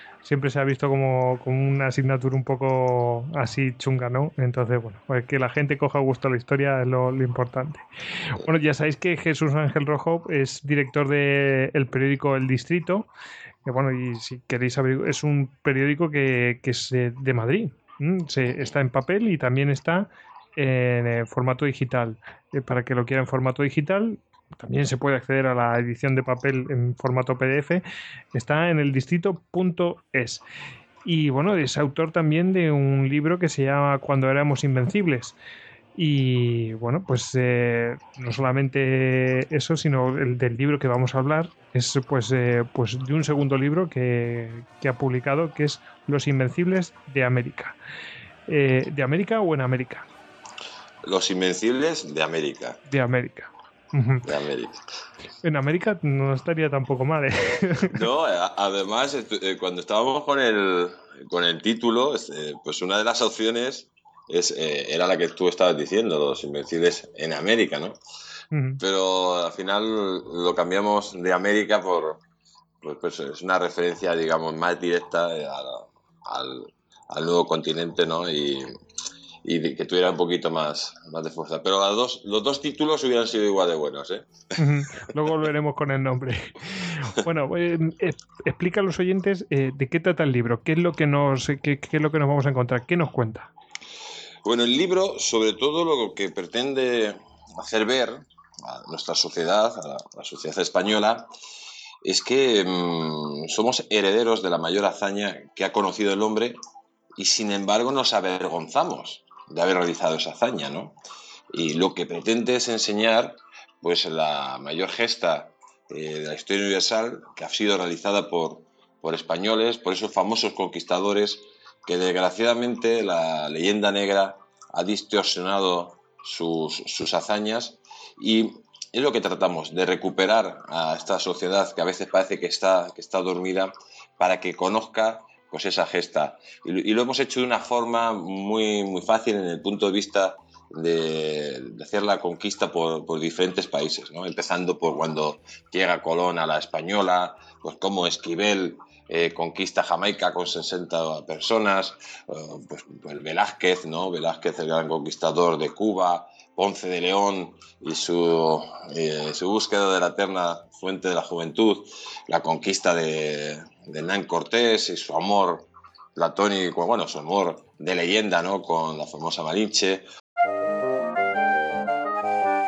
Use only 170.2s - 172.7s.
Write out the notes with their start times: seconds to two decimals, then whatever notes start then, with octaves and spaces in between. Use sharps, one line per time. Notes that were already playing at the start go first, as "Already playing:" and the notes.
170.38 F5
170.45 G2 D#5
170.62 D#3 G#3
170.81 C3
170.98 F3 A#3 D#4
171.16 G2 F5
171.34 D3 G#3 G5
171.52 D#2
171.70 D3 G#3 C4
171.87 D3 F5
172.05 G#3 D#4 D#5
172.15 G#5
172.23 G#2 G5
172.41 G3 D4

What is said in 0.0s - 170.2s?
siempre se ha visto como, una asignatura un poco así chunga, ¿no? Entonces, bueno, pues que la gente coja gusto a la historia es lo, importante. Bueno, ya sabéis que Jesús Ángel Rojo es director del periódico El Distrito. Que, bueno, y si queréis saber, es un periódico que, es de Madrid. Se, está en papel y también está en formato digital. Eh, para que lo quiera en formato digital, también se puede acceder a la edición de papel en formato PDF. Está en el distrito.es. Y bueno, es autor también de un libro que se llama Cuando éramos invencibles. Y bueno, pues eh, no solamente eso, sino el del libro que vamos a hablar es pues, eh, pues de un segundo libro que, ha publicado que es Los Invencibles de América. ¿De América o en América? Los Invencibles de América. De América. De América. En América no estaría tampoco mal, ¿eh? No, además, eh, cuando estábamos con el, con el título, eh, pues una de las opciones es, era la que tú estabas diciendo, Los Invencibles en América, ¿no? Pero al final lo cambiamos de América por, pues, pues es una referencia, digamos, más directa al, al nuevo continente, ¿no? Y, y que tuviera un poquito más, más de fuerza. Pero los dos, los dos títulos hubieran sido igual de buenos. ¿eh? Luego volveremos con el nombre. Bueno, eh, explica a los oyentes eh, de qué trata el libro, qué es, lo que nos, qué, es lo que nos vamos a encontrar, qué nos cuenta. Bueno, el libro, sobre todo lo que pretende hacer ver a nuestra sociedad, a la, sociedad española, es que mm, somos herederos de la mayor hazaña que ha conocido el hombre y sin embargo nos avergonzamos de haber realizado esa hazaña, ¿no? Y lo que pretende es enseñar, pues, la mayor gesta eh, de la historia universal que ha sido realizada por, por españoles, por esos famosos conquistadores que desgraciadamente la leyenda negra ha distorsionado sus, sus hazañas y es lo que tratamos, de recuperar a esta sociedad que a veces parece que está, que está dormida para que conozca pues esa gesta. Y, lo hemos hecho de una forma muy, muy fácil en el punto de vista de, hacer la conquista por, por, diferentes países, ¿no? empezando por cuando llega Colón a la Española, pues como Esquivel eh, conquista Jamaica con 60 personas, eh, pues, pues, Velázquez, ¿no? Velázquez el gran conquistador de Cuba, Ponce de León y su, eh, su búsqueda de la eterna fuente de la juventud, la conquista de, de Hernán Cortés y su amor platónico, bueno, su amor de leyenda, ¿no? Con la famosa Malinche,